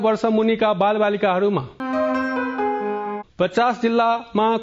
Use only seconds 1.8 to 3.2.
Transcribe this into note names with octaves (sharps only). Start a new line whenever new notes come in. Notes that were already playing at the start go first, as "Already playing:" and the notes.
Already playing: C4
D#5
C5
B4
G#4
G#3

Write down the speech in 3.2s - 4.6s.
पचास जिल्लामा